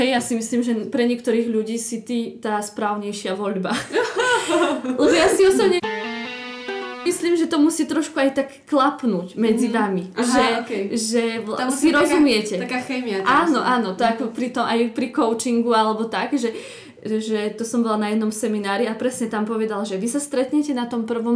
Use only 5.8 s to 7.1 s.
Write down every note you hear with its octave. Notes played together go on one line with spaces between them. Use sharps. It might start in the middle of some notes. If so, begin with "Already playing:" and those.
G#3 A4
A#3
B3
G4
F#4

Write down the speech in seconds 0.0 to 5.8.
hej, ja si myslím, že pre niektorých ľudí si ty tá správnejšia voľba. lebo ja si osobne